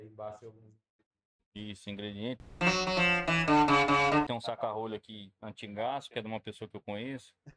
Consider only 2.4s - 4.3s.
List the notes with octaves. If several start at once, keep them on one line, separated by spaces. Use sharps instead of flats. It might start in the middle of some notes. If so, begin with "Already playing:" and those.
F3
F#3
F#3
F3
E3
D3
C#3
C#3
D3